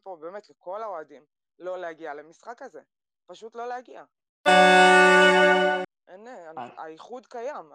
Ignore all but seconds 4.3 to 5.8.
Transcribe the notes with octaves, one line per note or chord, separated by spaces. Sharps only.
F#3 D4 F#5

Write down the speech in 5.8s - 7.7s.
אין, אני... האיחוד קיים,